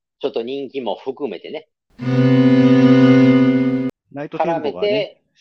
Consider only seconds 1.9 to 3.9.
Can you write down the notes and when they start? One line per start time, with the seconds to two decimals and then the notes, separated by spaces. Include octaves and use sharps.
2.02 C3 B3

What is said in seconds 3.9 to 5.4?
ナイトテンポがね、て、